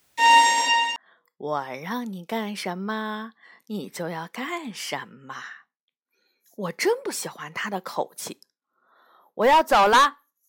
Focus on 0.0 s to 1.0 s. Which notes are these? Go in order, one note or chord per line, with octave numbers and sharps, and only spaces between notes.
A#5